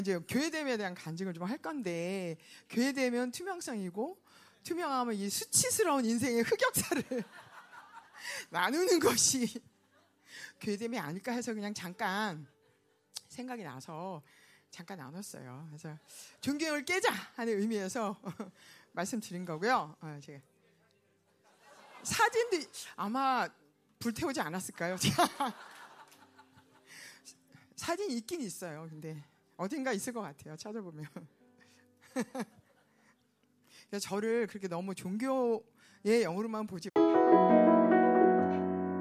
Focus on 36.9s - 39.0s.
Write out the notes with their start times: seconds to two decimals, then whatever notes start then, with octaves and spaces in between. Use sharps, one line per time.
36.96 E4 G#4
37.14 F#4 B4
37.27 F#4
37.32 F#3 E4
37.49 A#3 D#4
37.67 A#3 E4
37.85 E4
37.91 F#4
38.03 B4
38.15 F#4
38.21 F#3
38.38 F#2